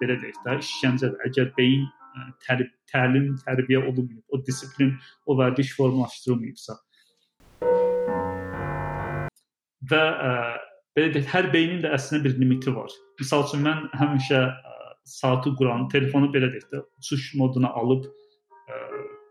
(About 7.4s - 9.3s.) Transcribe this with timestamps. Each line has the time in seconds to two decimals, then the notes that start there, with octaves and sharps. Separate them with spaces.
7.62 F#3 B4
8.08 F#2
8.53 G1
8.99 G1